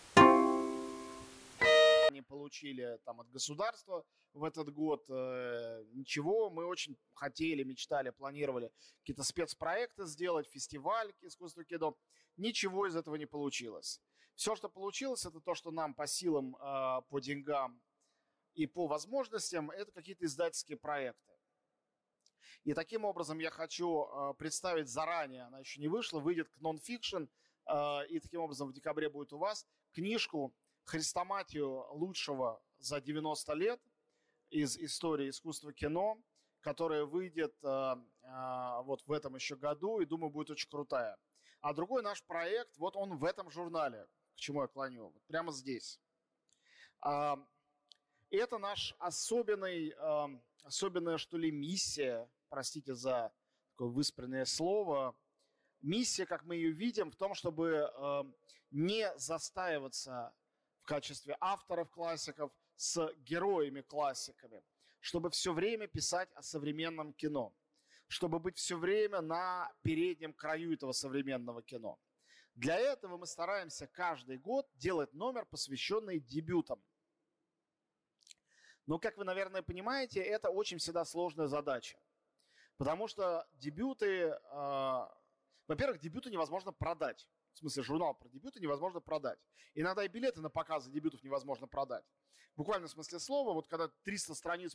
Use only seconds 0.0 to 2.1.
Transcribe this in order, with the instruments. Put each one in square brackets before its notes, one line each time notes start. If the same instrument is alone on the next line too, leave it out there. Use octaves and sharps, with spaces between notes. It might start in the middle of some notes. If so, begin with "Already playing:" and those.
[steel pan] C4 G4 [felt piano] E4 C6 C#6 [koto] F4
[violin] A#4 D#5 [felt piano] B6